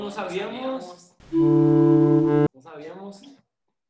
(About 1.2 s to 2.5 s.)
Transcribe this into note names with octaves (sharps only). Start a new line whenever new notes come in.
D3 E4
D3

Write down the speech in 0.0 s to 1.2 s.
No sabíamos.